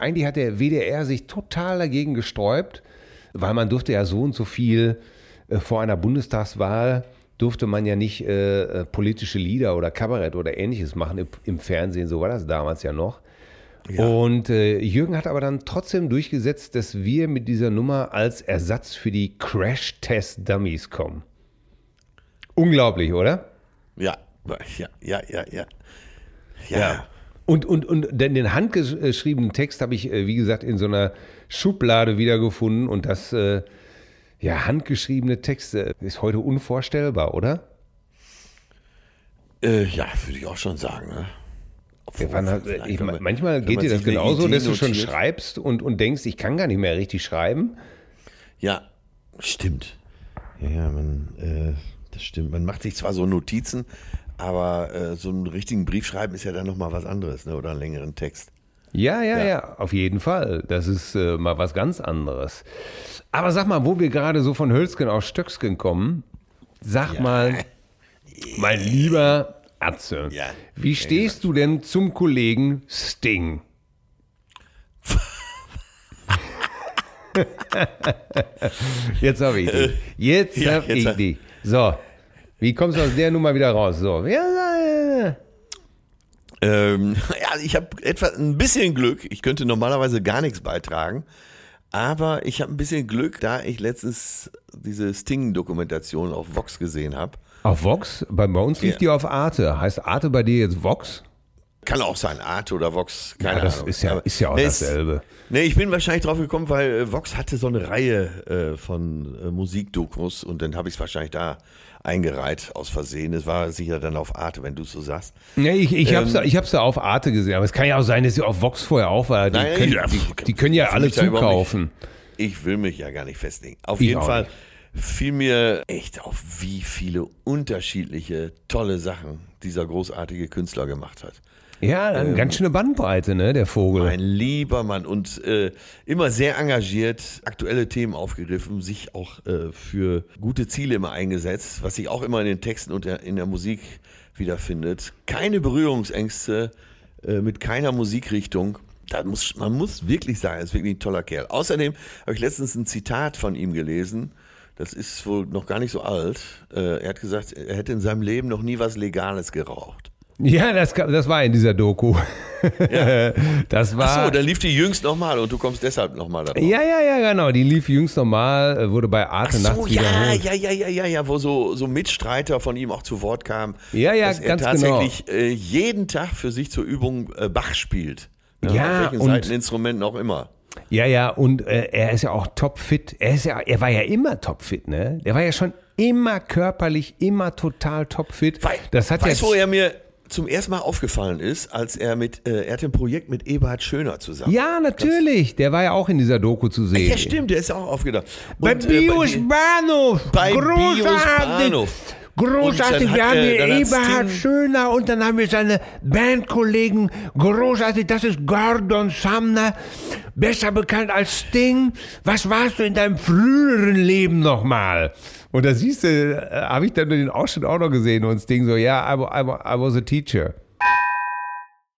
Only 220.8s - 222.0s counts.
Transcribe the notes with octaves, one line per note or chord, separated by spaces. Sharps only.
G#5 B5 G6 A6 A#6 D#7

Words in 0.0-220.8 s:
eigentlich hat der WDR sich total dagegen gesträubt, weil man durfte ja so und so viel äh, vor einer Bundestagswahl durfte man ja nicht äh, äh, politische Lieder oder Kabarett oder ähnliches machen im, im Fernsehen, so war das damals ja noch. Ja. Und äh, Jürgen hat aber dann trotzdem durchgesetzt, dass wir mit dieser Nummer als Ersatz für die Crash-Test-Dummies kommen. Unglaublich, oder? Ja, ja, ja, ja, ja. Ja. Und, und, und den handgeschriebenen Text habe ich, äh, wie gesagt, in so einer Schublade wiedergefunden und das, äh, ja, handgeschriebene Texte ist heute unvorstellbar, oder? Äh, ja, würde ich auch schon sagen. Ne? Obwohl, hat, ich, man, manchmal geht dir das genauso, dass du schon schreibst und, und denkst, ich kann gar nicht mehr richtig schreiben. Ja, stimmt. Ja, ja, man, äh, das stimmt. Man macht sich zwar so Notizen, aber äh, so einen richtigen Brief schreiben ist ja dann nochmal was anderes, ne? oder einen längeren Text. Ja, ja, ja, ja, auf jeden Fall. Das ist äh, mal was ganz anderes. Aber sag mal, wo wir gerade so von Hölzgen auf Stöcksken kommen, sag ja. mal, mein lieber Atze, ja. wie stehst du denn zum Kollegen Sting? jetzt habe ich die. Jetzt ja, habe ich die. So, wie kommst du aus der Nummer wieder raus? So, ja, ähm, ja, ich habe etwa ein bisschen Glück. Ich könnte normalerweise gar nichts beitragen. Aber ich habe ein bisschen Glück, da ich letztens diese Sting-Dokumentation auf Vox gesehen habe. Auf Vox? Bei, bei uns lief ja. die auf Arte. Heißt Arte bei dir jetzt Vox? Kann auch sein, Arte oder Vox, keine ja, das Ahnung. Ist ja, ist ja auch nee, dasselbe. Nee, ich bin wahrscheinlich drauf gekommen, weil äh, Vox hatte so eine Reihe äh, von äh, Musikdokus und dann habe ich es wahrscheinlich da eingereiht aus Versehen. Es war sicher dann auf Arte, wenn du es so sagst. Nee, ich, ich ähm, habe es ich ja auf Arte gesehen, aber es kann ja auch sein, dass sie auf Vox vorher auch war. Die, nein, können, die, die können ja alle zukaufen. Ich will mich ja gar nicht festlegen. Auf ich jeden Fall nicht. fiel mir echt auf, wie viele unterschiedliche, tolle Sachen dieser großartige Künstler gemacht hat. Ja, eine ähm, ganz schöne Bandbreite, ne, der Vogel. Ein lieber Mann und äh, immer sehr engagiert, aktuelle Themen aufgegriffen, sich auch äh, für gute Ziele immer eingesetzt, was sich auch immer in den Texten und der, in der Musik wiederfindet. Keine Berührungsängste äh, mit keiner Musikrichtung. Da muss, man muss wirklich sagen, er ist wirklich ein toller Kerl. Außerdem habe ich letztens ein Zitat von ihm gelesen. Das ist wohl noch gar nicht so alt. Äh, er hat gesagt, er hätte in seinem Leben noch nie was Legales geraucht. Ja, das, das war in dieser Doku. Ja. Das war. Achso, dann lief die jüngst nochmal und du kommst deshalb nochmal darauf. Ja, ja, ja, genau. Die lief jüngst nochmal, äh, wurde bei Arte Ach so, ja, ja, ja, ja, ja, ja, wo so, so Mitstreiter von ihm auch zu Wort kamen. Ja, ja, dass ganz er tatsächlich genau. Jeden Tag für sich zur Übung äh, Bach spielt. Ja, ja auf welchen Seiteninstrumenten auch immer. Ja, ja, und äh, er ist ja auch topfit. Er ist ja, er war ja immer topfit, ne? Der war ja schon immer körperlich, immer total topfit. Das hat weißt, wo er mir zum ersten Mal aufgefallen ist, als er mit, äh, er hat ein Projekt mit Eberhard Schöner zusammen. Ja, natürlich. Der war ja auch in dieser Doku zu sehen. Ja, stimmt, der ist auch aufgedacht. bei Bios äh, Bahnhof. Bei Großartig. Bios Bahnhof. Großartig, wir haben hier Eberhard Schöner und dann haben wir seine Bandkollegen. Großartig, das ist Gordon Sumner, besser bekannt als Sting. Was warst du in deinem früheren Leben nochmal? Und da siehst du, äh, habe ich dann den Ausschnitt auch noch gesehen und Sting so, ja, I, I, I was a teacher.